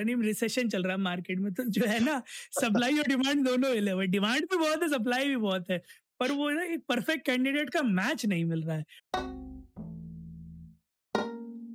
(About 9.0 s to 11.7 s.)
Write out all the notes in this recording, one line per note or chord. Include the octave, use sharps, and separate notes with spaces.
F#1 C#2 C4 F#4
D#1 E3 A3
A3 A#3 C#4 A#4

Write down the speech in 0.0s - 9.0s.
नहीं रिसेशन चल रहा है मार्केट में तो जो है ना सप्लाई और डिमांड दोनों डिमांड भी बहुत है सप्लाई भी बहुत है। पर वो ना एक परफेक्ट कैंडिडेट का मैच नहीं मिल रहा है।